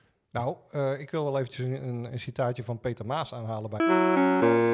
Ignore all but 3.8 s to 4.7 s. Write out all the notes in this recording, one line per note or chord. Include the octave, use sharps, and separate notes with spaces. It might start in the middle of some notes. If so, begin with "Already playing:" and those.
Already playing: E4
F#3
C#4
A#2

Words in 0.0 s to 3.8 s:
Nou, eh, ik wil wel eventjes een, een, een citaatje van Peter Maas aanhalen bij